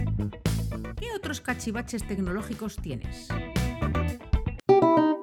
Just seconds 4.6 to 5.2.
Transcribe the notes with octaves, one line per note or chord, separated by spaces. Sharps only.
G4
E4
D#4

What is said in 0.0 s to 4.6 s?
¿Qué otros cachivaches tecnológicos tienes?